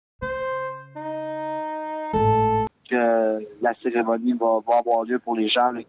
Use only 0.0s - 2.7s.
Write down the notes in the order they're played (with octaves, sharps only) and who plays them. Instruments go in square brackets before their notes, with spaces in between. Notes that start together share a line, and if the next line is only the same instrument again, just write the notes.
[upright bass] C#3 [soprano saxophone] C5
[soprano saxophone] D#4
[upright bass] G#1 A2 [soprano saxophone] A4